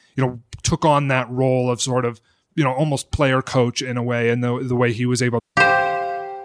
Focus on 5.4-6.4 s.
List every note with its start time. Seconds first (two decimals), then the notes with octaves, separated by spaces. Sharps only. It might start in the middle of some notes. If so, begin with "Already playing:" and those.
5.57 G4 C5 F5 G5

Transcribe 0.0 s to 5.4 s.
you know, took on that role of sort of you know almost player coach in a way, and the the way he was able